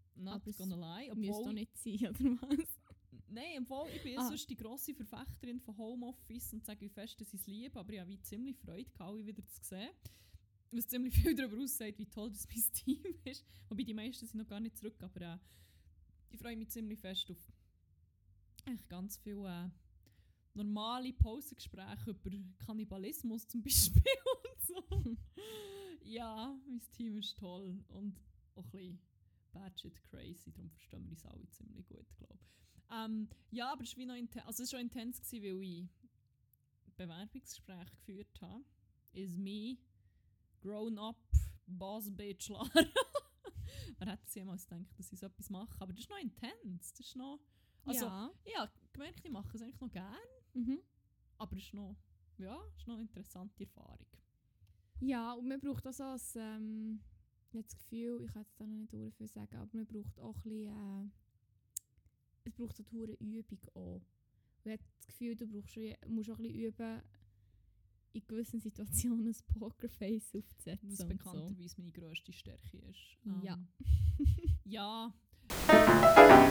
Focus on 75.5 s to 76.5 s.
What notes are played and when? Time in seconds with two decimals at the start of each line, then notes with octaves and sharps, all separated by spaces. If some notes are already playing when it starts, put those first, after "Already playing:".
75.69 A3 D#4
75.87 D2 A#2
76.03 E5
76.16 D4 E4 G#4 B4 F5 G#5
76.29 F#2 B2 G4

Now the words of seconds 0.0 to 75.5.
Not Aber gonna lie. Obwohl doch nicht sein, oder was? Nein, obwohl ich bin ja Ah. sonst die grosse Verfechterin von Homeoffice und sage, wie fest dass ich es liebe, aber ich habe wie ziemlich Freude alle wieder zu sehen. Was ziemlich viel darüber aussagt, wie toll das mein Team ist. Wobei die meisten sind noch gar nicht zurück, aber äh, ich freue mich ziemlich fest auf eigentlich ganz viele äh, normale Pausengespräche über Kannibalismus zum Beispiel und so. ja, mein Team ist toll und auch ein bisschen batshit crazy, darum verstehen wir uns alle ziemlich gut, glaube ich. Ähm, ja, aber es war noch inten also es war schon intens, weil ich Bewerbungsgespräche geführt habe. Is me, grown up, boss bitch Lara. Wer hätte jemals gedacht, dass ich so etwas mache? Aber das ist noch intens. Das ist noch... Also, ja. ich habe gemerkt, ich mache es eigentlich noch gerne, Mhm. aber es ist noch, ja, ist noch eine interessante Erfahrung. Ja, und man braucht auch so ein, ähm, das Gefühl, ich kann jetzt da noch nicht sehr viel sagen, aber man braucht auch ein bisschen, äh, es braucht eine Übung auch. Ich habe das Gefühl, du brauchst, musst auch ein bisschen üben, in gewissen Situationen ein Pokerface aufzusetzen. Was bekannterweise meine grösste Stärke ist. Ja. Ähm, ja,